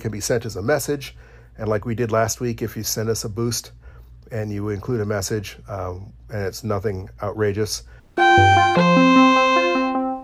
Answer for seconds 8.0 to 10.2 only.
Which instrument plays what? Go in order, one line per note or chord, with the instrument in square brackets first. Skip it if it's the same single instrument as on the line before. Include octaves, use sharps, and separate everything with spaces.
[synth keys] F4 [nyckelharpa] G5
[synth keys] G2
F4
[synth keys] F3 [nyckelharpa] C5
[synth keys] C4
C4
C4
F4
C4
C4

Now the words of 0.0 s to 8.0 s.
can be sent as a message, and like we did last week, if you send us a boost and you include a message, um, and it's nothing outrageous,